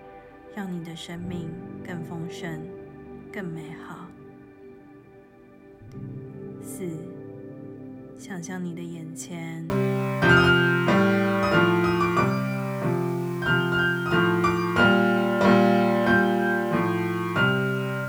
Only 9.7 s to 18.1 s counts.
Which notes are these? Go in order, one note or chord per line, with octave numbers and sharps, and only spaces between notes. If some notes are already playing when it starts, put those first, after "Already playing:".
Already playing: C3 G3
C3 F3 G6
F6
D#6
F6
A2 G3
D#6
A2 F3 F6
D#6
D6
C3 G3 D6
C3 F3
G6
C3 F3 F6
F6
G6
D#6
A2 F3 F6
D6
A#2 G3 F6
A#2 G3
A#2 G3 G6
A2 F3
C3 G3 F6